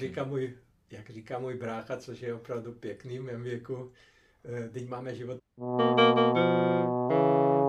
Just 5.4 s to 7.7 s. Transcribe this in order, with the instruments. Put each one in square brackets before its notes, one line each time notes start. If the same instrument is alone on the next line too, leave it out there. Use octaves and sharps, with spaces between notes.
[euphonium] B2
[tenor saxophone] A#3
A#3
A#3
F3
[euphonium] C#3 [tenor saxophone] E3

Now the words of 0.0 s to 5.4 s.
říká můj, jak říká můj brácha, což je opravdu pěkný v mém věku, eh, teď máme život